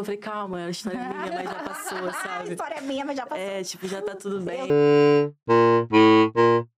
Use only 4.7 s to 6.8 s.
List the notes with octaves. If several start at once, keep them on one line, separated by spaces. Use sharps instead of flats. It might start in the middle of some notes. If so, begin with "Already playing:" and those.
Already playing: D3
A#2
A2
A#2